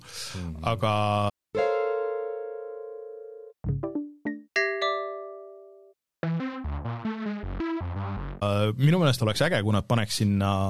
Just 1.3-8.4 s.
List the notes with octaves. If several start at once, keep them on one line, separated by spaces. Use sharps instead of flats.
A4 A#4 C5 C#5 F5
A#1 G#2 C#3
E4 G4 D5
D4
A3 D4 A#6
G4 E5 G#6 A#6 C7
D5 E5 D6
E3
C4
D2
A#2
A3
G#3
F#1
E4
F2
G2
F#1